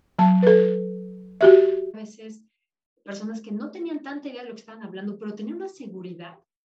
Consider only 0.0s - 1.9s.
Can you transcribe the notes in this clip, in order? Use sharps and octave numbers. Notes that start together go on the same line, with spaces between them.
F#3 A5
A4 B4
F#4 G4 E5